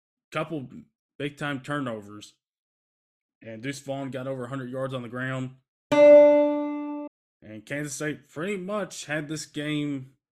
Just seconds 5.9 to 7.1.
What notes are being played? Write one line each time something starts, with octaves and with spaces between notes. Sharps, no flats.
D4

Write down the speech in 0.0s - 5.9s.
a couple big time turnovers. And Deuce Vaughn got over 100 yards on the ground.